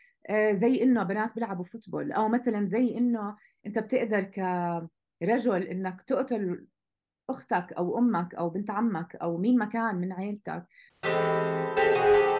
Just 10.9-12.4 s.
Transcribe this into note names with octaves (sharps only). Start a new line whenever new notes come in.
E3 G#3 C4 G4 A4
E3 G#3 C4 G4 A4
F#4 G#4
G4 A4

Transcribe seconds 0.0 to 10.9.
آه، زي إنه بنات بيلعبوا football أو مثلا زي إنه أنت بتقدر كرجل إنك تقتل أختك أو أمك أو بنت عمك أو مين ما كان من عيلتك